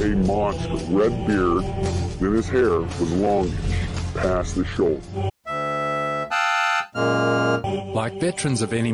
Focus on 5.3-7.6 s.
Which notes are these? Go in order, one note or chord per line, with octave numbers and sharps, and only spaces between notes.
D2 E5
F5 G5 A5 D#6 E6 F#6
F#2 A#2 G#3 A#3 F6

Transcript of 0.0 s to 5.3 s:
a monster. Red beard. Then his hair was longish, past the shoulder.